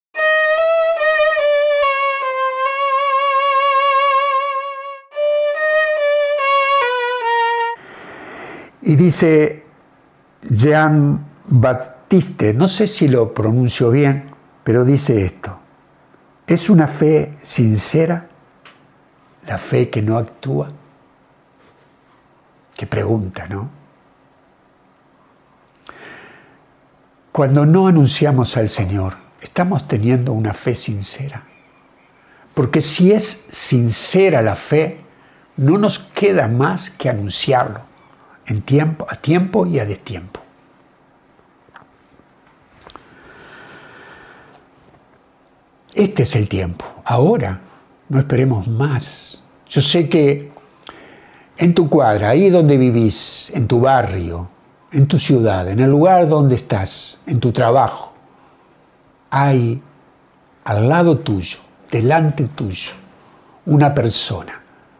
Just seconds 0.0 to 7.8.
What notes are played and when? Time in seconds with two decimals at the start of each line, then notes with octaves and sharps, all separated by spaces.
0.16 D#5
0.57 E5
0.99 D#5
1.41 D5
1.82 C#5
2.24 C5
2.65 C#5
5.15 D5
5.57 D#5
5.99 D5
6.41 C#5
6.81 B4
7.24 A#4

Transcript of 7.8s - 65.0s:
Y dice Jean Baptiste, no sé si lo pronuncio bien, pero dice esto, ¿es una fe sincera la fe que no actúa? Qué pregunta, ¿no? Cuando no anunciamos al Señor, estamos teniendo una fe sincera. Porque si es sincera la fe, no nos queda más que anunciarlo en tiempo, a tiempo y a destiempo. Este es el tiempo. Ahora no esperemos más. Yo sé que en tu cuadra, ahí donde vivís, en tu barrio, en tu ciudad, en el lugar donde estás, en tu trabajo, hay al lado tuyo delante tuyo una persona